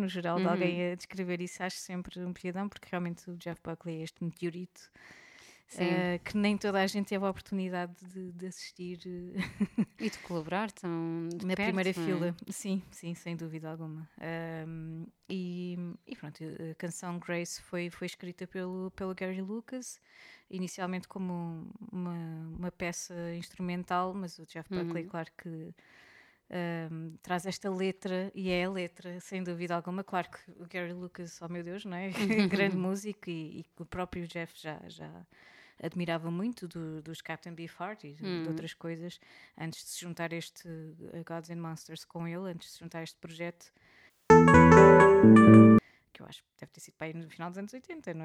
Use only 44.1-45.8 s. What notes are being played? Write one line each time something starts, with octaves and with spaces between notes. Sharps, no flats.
E2 A4
C#5
E2 B4
A4
G3 B4
G3 C#5
A2
D5
A2
D5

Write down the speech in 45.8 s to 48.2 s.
que eu acho que deve ter sido para aí no final dos anos 80, não